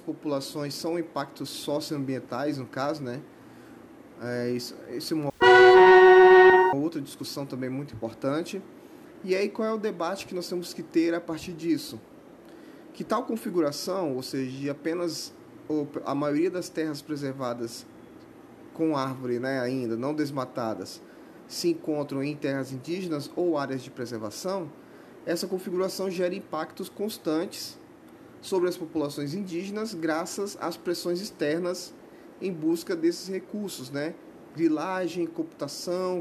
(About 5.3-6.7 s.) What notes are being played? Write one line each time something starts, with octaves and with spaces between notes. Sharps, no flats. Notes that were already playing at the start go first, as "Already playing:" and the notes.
F#4 B4
A#5